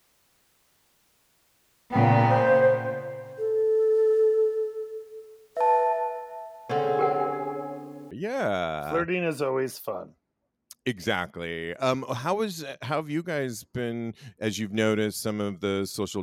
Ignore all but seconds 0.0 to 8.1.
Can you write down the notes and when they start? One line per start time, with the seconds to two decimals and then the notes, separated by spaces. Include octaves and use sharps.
1.92 A#2 C#3 B3 G5
2.29 C5
3.38 A4
5.57 B4 E5 A5
6.69 D3 C4 C#4 G#4 C#5 G#5
6.99 G4 A#4 F#5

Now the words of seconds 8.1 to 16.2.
Yeah, Flirting is always fun. Exactly. Um, how is how have you guys been as you've noticed some of the social